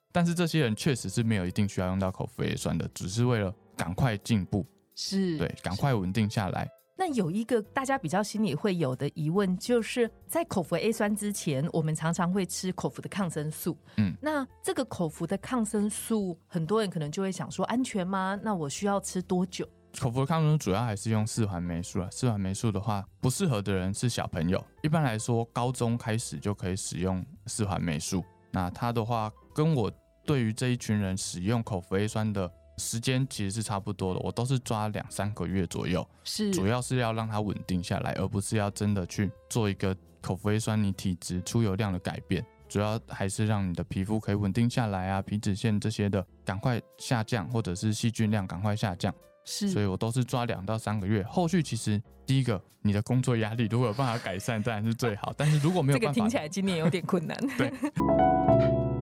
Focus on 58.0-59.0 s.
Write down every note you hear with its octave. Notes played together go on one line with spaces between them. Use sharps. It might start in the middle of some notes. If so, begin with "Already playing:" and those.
Already playing: C#2 C#3 E3 B5
E5
F#5
C#2 B2 E5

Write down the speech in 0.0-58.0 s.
但是这些人确实是没有一定需要用到口服 A 酸的，只是为了赶快进步，是对，赶快稳定下来。那有一个大家比较心里会有的疑问，就是在口服 A 酸之前，我们常常会吃口服的抗生素。嗯，那这个口服的抗生素，很多人可能就会想说，安全吗？那我需要吃多久？口服的抗生素主要还是用四环霉素啊。四环霉素的话，不适合的人是小朋友。一般来说，高中开始就可以使用四环霉素。那它的话，跟我 对于这一群人使用口服 A 酸的。时间其实是差不多的，我都是抓两三个月左右，是。主要是要让它稳定下来，而不是要真的去做一个口服 A 酸你体质出油量的改变，主要还是让你的皮肤可以稳定下来啊，皮脂腺这些的赶快下降，或者是细菌量赶快下降，是，所以我都是抓两到三个月。后续其实第一个，你的工作压力如果有办法改善，当然是最好，但是如果没有办法，这个听起来今年有点困难，对，